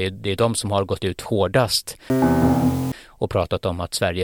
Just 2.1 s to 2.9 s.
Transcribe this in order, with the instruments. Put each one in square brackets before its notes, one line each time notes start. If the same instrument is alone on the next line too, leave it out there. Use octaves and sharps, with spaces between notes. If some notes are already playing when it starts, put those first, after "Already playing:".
Already playing: [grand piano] C3
E2
F1
F1